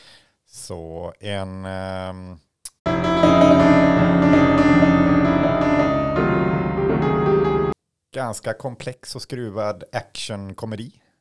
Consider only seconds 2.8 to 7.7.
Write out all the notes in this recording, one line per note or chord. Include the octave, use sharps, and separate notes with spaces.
F1 E4
E4
E4
F2 C#3 D#4
D#4
D#4
F1 D4
F2 C#3
D4
F1 D#4
D4
F2 C#3
D#4
F1 D4
E4
F2 D#4
C#3
D4
C#2 D#4
C3 D#3 F#3 A3 F4
C#2
G4
C3 D#3 F#3 A3
G#4
C#2 G4
G#4